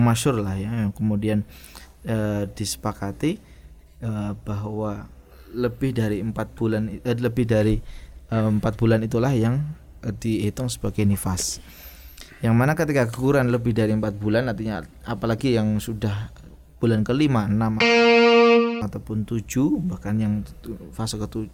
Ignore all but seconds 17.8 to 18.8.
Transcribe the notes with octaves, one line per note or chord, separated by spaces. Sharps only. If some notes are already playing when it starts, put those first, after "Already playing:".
A#3